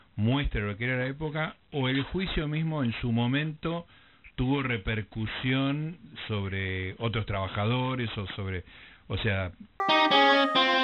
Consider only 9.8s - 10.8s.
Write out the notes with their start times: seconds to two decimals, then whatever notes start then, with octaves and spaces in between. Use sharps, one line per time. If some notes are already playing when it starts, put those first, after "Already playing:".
Already playing: G4
9.89 D#4
10.11 C#4 G#4
10.28 C#5
10.33 D#5
10.55 C4 F4
10.67 F4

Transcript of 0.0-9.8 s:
muestra lo que era la época, o el juicio mismo en su momento tuvo repercusión sobre otros trabajadores o sobre o sea,